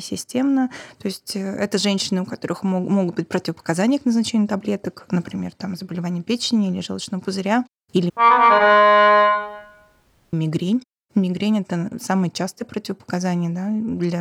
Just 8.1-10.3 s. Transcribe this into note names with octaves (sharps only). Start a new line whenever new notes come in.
A#3
B3
A#3
G#3
G#3